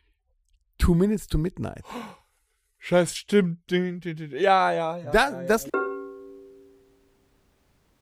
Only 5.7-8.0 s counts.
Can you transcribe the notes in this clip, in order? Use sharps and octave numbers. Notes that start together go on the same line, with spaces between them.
C#4 G4 B4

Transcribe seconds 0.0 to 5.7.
Two Minutes to Midnight. Scheiß, stimmt. Ja, ja, ja. Da, ja, ja, das ja.